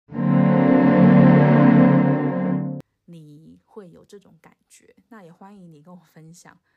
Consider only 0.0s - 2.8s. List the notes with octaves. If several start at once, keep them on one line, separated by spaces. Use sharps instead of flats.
D3 F#3 A#3 C4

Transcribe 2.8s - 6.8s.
你会有这种感觉。那也欢迎你跟我分享，